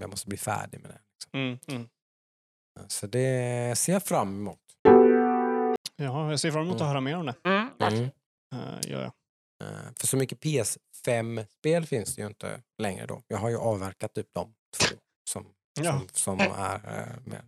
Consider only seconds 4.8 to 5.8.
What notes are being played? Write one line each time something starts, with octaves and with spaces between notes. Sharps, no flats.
B3 F#4 G4 A4